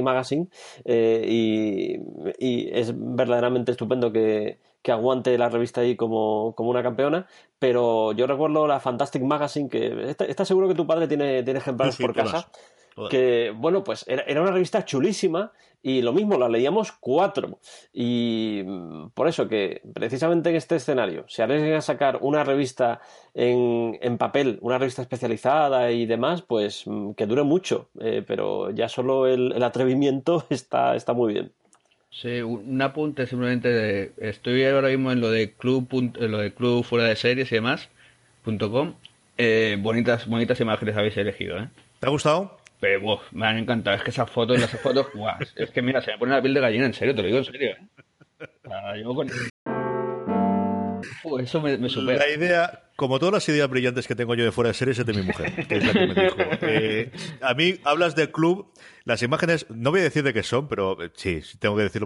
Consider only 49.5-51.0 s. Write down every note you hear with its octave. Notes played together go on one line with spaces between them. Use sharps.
C3 A3 F#4
G2 G3 A3 A#3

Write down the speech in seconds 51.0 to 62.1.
uf, eso me, me supera. La idea, como todas las ideas brillantes que tengo yo de fuera de series, es de mi mujer, que es la que me dijo. Eh, a mí hablas del club, las imágenes, no voy a decir de qué son, pero eh, sí, tengo que decirlo